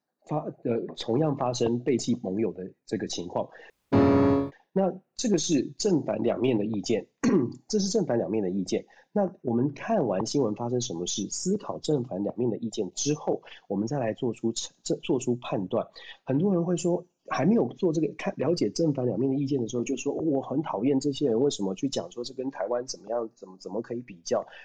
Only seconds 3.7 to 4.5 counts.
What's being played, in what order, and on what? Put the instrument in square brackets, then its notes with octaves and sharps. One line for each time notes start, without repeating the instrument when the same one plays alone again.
[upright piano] F1 A#1 G2 [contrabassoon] C#3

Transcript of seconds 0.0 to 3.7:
发呃同样发生背弃盟友的这个情况。